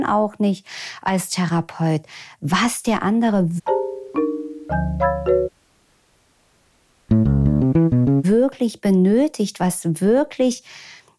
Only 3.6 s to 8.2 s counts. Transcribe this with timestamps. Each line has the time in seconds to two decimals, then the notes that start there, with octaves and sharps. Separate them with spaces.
3.66 G4 G#4 C5 D5 A5 A#5
4.14 D4 D#4 A#4
4.69 D2 D3 F3 G#5 G6
5.00 C#5 F5 B5 E6 G#6 A6
5.26 F#4 B4 C#5
7.11 A2
7.25 C#2
7.46 D2
7.61 C3
7.75 E3
7.92 B2
8.07 C#3